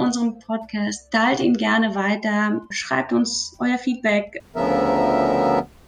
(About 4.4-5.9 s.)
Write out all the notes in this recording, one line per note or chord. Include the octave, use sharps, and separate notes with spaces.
D2 C#3 F3 B3 A#4 E5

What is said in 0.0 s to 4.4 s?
unserem Podcast. Teilt ihn gerne weiter, schreibt uns euer Feedback,